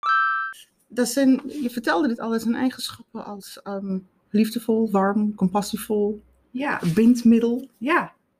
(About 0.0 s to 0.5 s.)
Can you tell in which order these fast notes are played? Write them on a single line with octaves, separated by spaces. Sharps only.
D6 E6 G6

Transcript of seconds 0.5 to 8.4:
dat zijn, je vertelde dit al, dat zijn eigenschappen als ehm, liefdevol, warm, compassievol, ja, bindmiddel, ja,